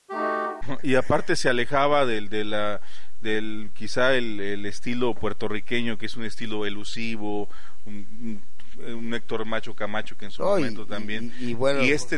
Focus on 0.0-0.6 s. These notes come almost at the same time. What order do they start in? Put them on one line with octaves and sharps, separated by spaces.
G4 A3 D#4 F#4